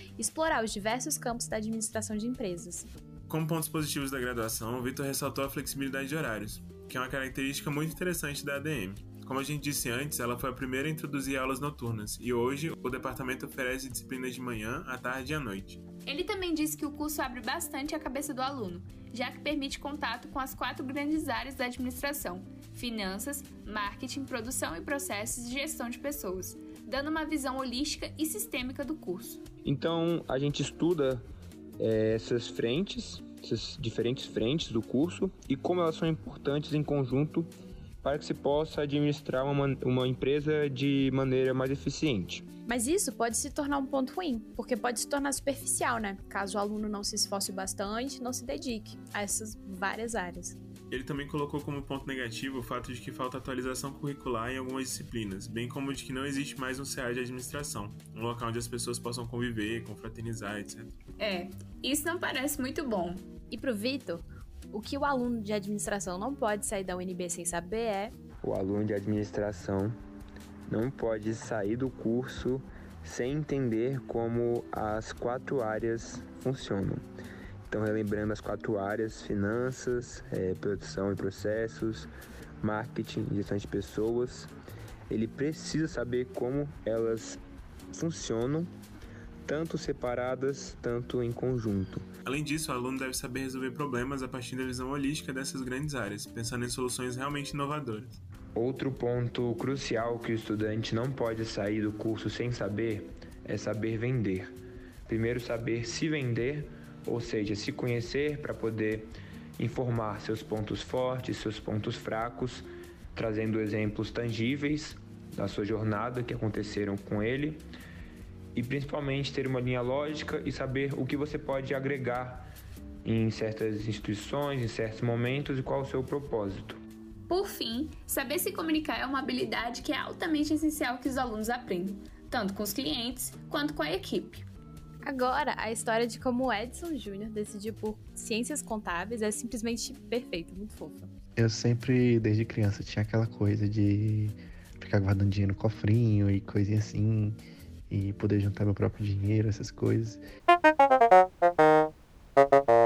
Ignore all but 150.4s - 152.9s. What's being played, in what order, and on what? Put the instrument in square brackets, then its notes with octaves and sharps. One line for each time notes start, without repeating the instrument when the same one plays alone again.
[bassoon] F4
D#4
C#4
C4
A#3
F#3
F3
D#3
C#3
C#3
A#2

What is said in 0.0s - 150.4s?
e explorar os diversos campos da administração de empresas. Como pontos positivos da graduação, o Vitor ressaltou a flexibilidade de horários, que é uma característica muito interessante da ADM. Como a gente disse antes, ela foi a primeira a introduzir aulas noturnas e hoje o departamento oferece disciplinas de manhã, à tarde e à noite. Ele também disse que o curso abre bastante a cabeça do aluno, já que permite contato com as quatro grandes áreas da administração: finanças, marketing, produção e processos e gestão de pessoas, dando uma visão holística e sistêmica do curso. Então, a gente estuda é, essas frentes, essas diferentes frentes do curso e como elas são importantes em conjunto para que se possa administrar uma, uma empresa de maneira mais eficiente. Mas isso pode se tornar um ponto ruim, porque pode se tornar superficial, né? Caso o aluno não se esforce bastante, não se dedique a essas várias áreas. Ele também colocou como ponto negativo o fato de que falta atualização curricular em algumas disciplinas, bem como de que não existe mais um CA de administração, um local onde as pessoas possam conviver, confraternizar, etc. É, isso não parece muito bom. E pro Vitor, o que o aluno de administração não pode sair da UNB sem saber é. O aluno de administração não pode sair do curso sem entender como as quatro áreas funcionam. Então, relembrando as quatro áreas: finanças, é, produção e processos, marketing gestão de pessoas. Ele precisa saber como elas funcionam tanto separadas, tanto em conjunto. Além disso, o aluno deve saber resolver problemas a partir da visão holística dessas grandes áreas, pensando em soluções realmente inovadoras. Outro ponto crucial que o estudante não pode sair do curso sem saber é saber vender. Primeiro, saber se vender, ou seja, se conhecer para poder informar seus pontos fortes, seus pontos fracos, trazendo exemplos tangíveis da sua jornada que aconteceram com ele e principalmente ter uma linha lógica e saber o que você pode agregar em certas instituições, em certos momentos e qual o seu propósito. Por fim, saber se comunicar é uma habilidade que é altamente essencial que os alunos aprendam, tanto com os clientes quanto com a equipe. Agora, a história de como o Edson Júnior decidiu por ciências contábeis é simplesmente perfeita, muito fofa. Eu sempre, desde criança, tinha aquela coisa de ficar guardando dinheiro no cofrinho e coisinha assim e poder juntar meu próprio dinheiro, essas coisas.